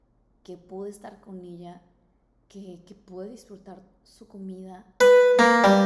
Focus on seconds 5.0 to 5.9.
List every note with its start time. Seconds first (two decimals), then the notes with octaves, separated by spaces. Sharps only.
5.01 B4
5.39 A#3
5.64 G3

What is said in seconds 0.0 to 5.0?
que pude estar con ella, que, que pude disfrutar su comida,